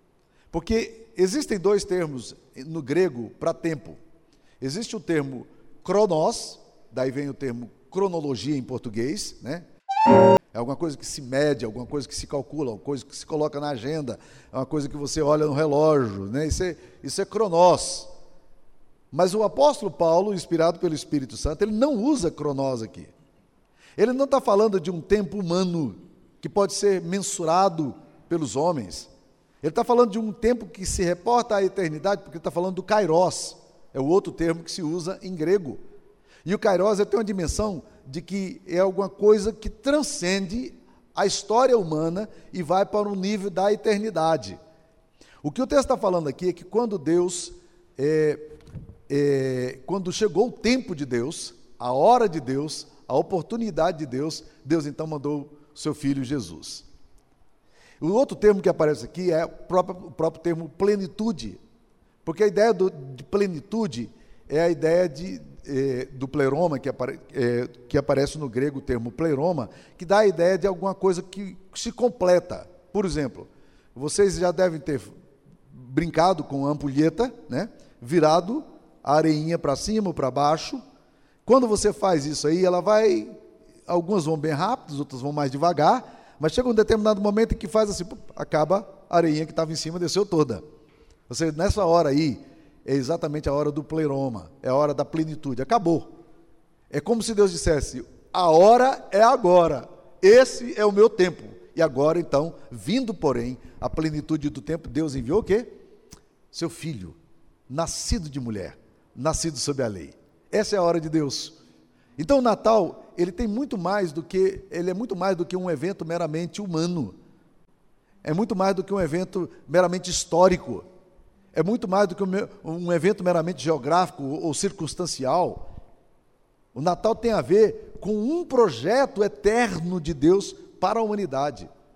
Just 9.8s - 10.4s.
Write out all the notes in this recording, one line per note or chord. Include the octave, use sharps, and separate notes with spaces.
G5
A5
A#2 G3 A#3 C#4 A#5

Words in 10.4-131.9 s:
É alguma coisa que se mede, alguma coisa que se calcula, alguma coisa que se coloca na agenda, é uma coisa que você olha no relógio, né? Isso é, isso é cronos. Mas o apóstolo Paulo, inspirado pelo Espírito Santo, ele não usa cronos aqui. Ele não está falando de um tempo humano que pode ser mensurado pelos homens. Ele está falando de um tempo que se reporta à eternidade, porque está falando do kairos, é o outro termo que se usa em grego. E o kairos tem uma dimensão de que é alguma coisa que transcende a história humana e vai para o nível da eternidade. O que o texto está falando aqui é que quando Deus é, é, quando chegou o tempo de Deus, a hora de Deus, a oportunidade de Deus, Deus então mandou seu filho Jesus. O outro termo que aparece aqui é o próprio, o próprio termo plenitude, porque a ideia do, de plenitude é a ideia de, é, do pleroma, que, apare, é, que aparece no grego o termo pleroma, que dá a ideia de alguma coisa que, se completa. Por exemplo, vocês já devem ter brincado com a ampulheta, né? virado a areinha para cima ou para baixo. Quando você faz isso aí, ela vai algumas vão bem rápidas, outras vão mais devagar, mas chega um determinado momento em que faz assim, acaba a areinha que estava em cima desceu toda. Você nessa hora aí é exatamente a hora do pleroma, é a hora da plenitude, acabou. É como se Deus dissesse: a hora é agora, esse é o meu tempo. E agora, então, vindo, porém, a plenitude do tempo, Deus enviou o quê? Seu filho, nascido de mulher, nascido sob a lei. Essa é a hora de Deus. Então, o Natal, ele tem muito mais do que, ele é muito mais do que um evento meramente humano. É muito mais do que um evento meramente histórico. É muito mais do que um evento meramente geográfico ou circunstancial. O Natal tem a ver com um projeto eterno de Deus para a humanidade.